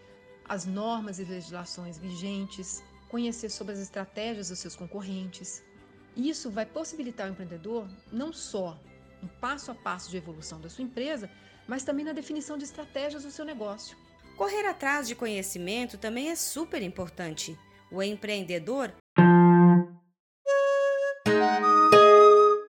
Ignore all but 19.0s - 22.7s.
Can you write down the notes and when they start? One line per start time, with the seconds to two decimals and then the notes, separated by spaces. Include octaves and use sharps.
19.18 F3
20.46 C#5
21.26 G#3 D#4
21.40 F#5
21.62 D#6
21.92 G#4 D#5